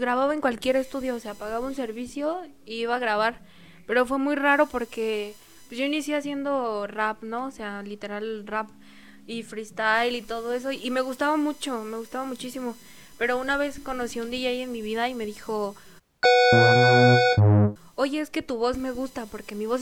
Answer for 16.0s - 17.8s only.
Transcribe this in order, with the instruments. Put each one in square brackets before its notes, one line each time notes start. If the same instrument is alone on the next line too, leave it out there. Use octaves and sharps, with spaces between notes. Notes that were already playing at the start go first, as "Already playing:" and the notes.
[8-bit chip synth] B4 F#5 F#6
[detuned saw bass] A#2
B2
G#2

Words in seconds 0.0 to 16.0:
grababa en cualquier estudio, o sea, pagaba un servicio y iba a grabar. Pero fue muy raro porque pues, yo inicié haciendo rap, ¿no? O sea, literal rap y freestyle y todo eso. Y me gustaba mucho, me gustaba muchísimo. Pero una vez conocí a un DJ en mi vida y me dijo,